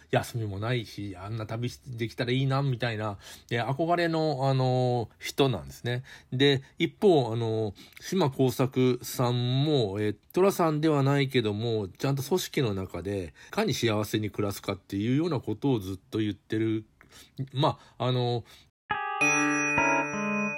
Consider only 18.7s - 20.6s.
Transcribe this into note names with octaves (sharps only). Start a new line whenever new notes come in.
G4 G#4
D3 D#7
C#4 E4 A#4
G#3